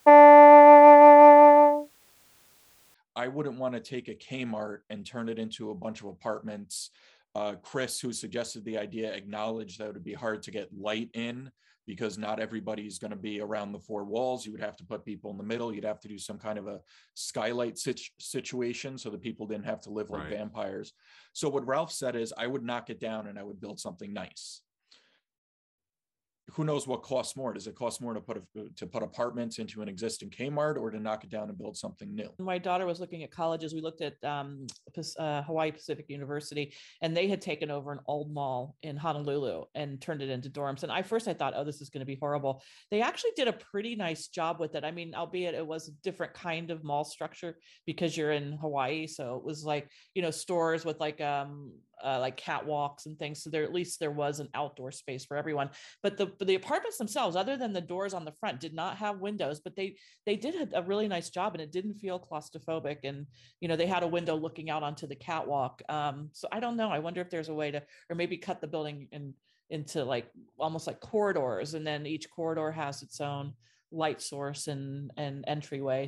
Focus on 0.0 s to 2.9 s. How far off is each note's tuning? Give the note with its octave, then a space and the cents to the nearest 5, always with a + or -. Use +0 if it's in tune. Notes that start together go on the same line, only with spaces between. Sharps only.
D4 +0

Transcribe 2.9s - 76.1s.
I wouldn't want to take a Kmart and turn it into a bunch of apartments uh, Chris, who suggested the idea, acknowledged that it would be hard to get light in because not everybody's going to be around the four walls. You would have to put people in the middle. You'd have to do some kind of a skylight situ- situation so that people didn't have to live like Right. vampires. So what Ralph said is, I would knock it down and I would build something nice. Who knows what costs more? Does it cost more to put a, to put apartments into an existing Kmart or to knock it down and build something new? my daughter was looking at colleges. We looked at um, uh, Hawaii Pacific University, and they had taken over an old mall in Honolulu and turned it into dorms. And I first I thought, oh, this is going to be horrible. They actually did a pretty nice job with it. I mean, albeit it was a different kind of mall structure because you're in Hawaii, so it was like you know stores with like um uh, like catwalks and things. So there at least there was an outdoor space for everyone. But the but the apartments themselves, other than the doors on the front, did not have windows. But they they did a really nice job, and it didn't feel claustrophobic. And you know they had a window looking out onto the catwalk. Um, so I don't know. I wonder if there's a way to, or maybe cut the building in into like almost like corridors, and then each corridor has its own light source and and entryway.